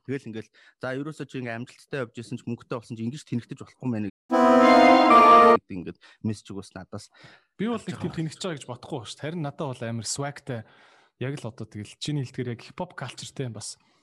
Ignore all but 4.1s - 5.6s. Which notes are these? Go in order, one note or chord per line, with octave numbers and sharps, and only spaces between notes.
B3 C4 E4
D#4 F5 C6
A3 A#3 F4 A#4 D#5 D6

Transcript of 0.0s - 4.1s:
Тэгэл ингээд за ерөөсөө чи ингээд амжилттай явж исэн ч мөнгөтэй болсон чи ингэж тэнэгдэж болохгүй мэн